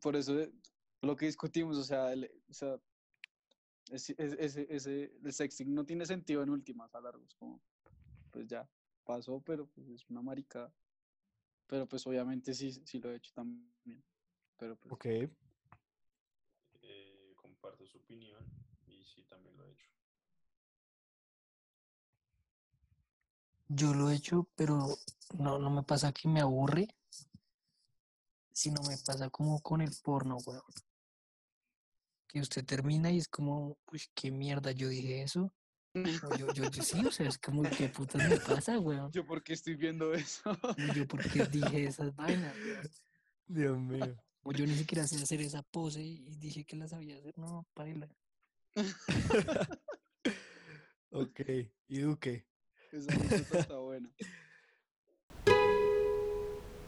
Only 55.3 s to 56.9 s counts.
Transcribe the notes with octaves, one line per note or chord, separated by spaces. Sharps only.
G#4 B4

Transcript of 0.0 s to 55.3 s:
Por eso eh, lo que discutimos, o sea, el, o sea, ese, ese, ese- el sexting no tiene sentido en últimas a largos, como, pues ya pasó, pero pues es una marica. Pero pues obviamente sí, sí lo he hecho también. Pero pues, Ok, Eh, comparto su opinión y sí, también lo he hecho. Yo lo he hecho, pero no, no me pasa que me aburre, sino me pasa como con el porno, weón. Que usted termina y es como, uy, qué mierda, yo dije eso. Yo, yo, yo sí, o sea, es como, ¿qué putas me pasa, weón? yo por qué estoy viendo eso. Yo, ¿por qué dije esas vainas, weón? Dios mío. O yo ni siquiera sé hacer esa pose y dije que la sabía hacer. No, paila. Ok, ¿y Duque? Esa anécdota está buena.